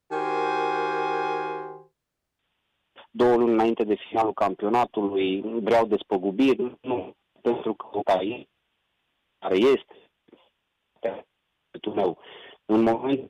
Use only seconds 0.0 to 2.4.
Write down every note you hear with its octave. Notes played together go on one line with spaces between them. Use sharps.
D#3 F#4 G4 A#4 C5 G#5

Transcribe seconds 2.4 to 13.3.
două luni înainte de finalul campionatului, vreau despăgubiri, nu, pentru că care este meu. În momentul